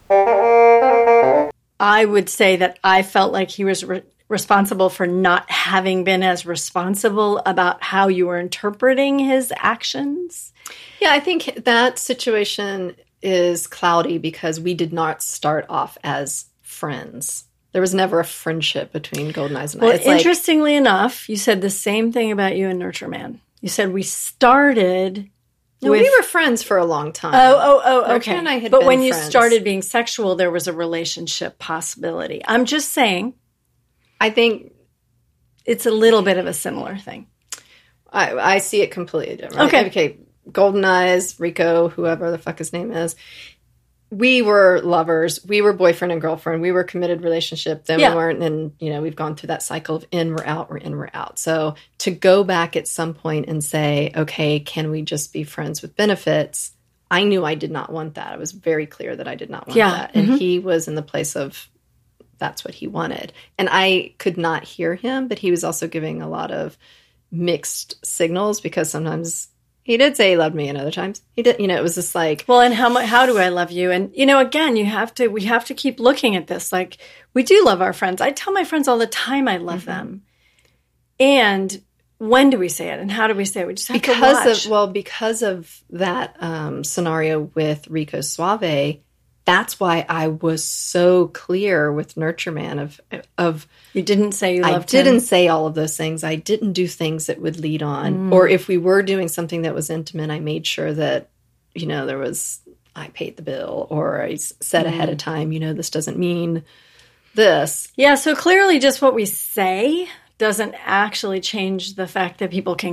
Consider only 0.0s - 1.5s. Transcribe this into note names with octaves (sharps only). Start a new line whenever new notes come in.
G3
A#3
G3
A#3
C4
A#3
A#3
C3
D3